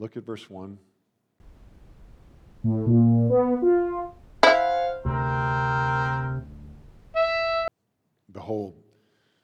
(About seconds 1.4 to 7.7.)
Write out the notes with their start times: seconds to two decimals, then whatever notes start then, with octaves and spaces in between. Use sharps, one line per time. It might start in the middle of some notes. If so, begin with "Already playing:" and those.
2.64 A2
2.86 A#2
3.30 B3
3.62 F4
4.43 E4 C5 F5 F#5 G#5
5.05 D2 C3 C4 A#4
7.16 E5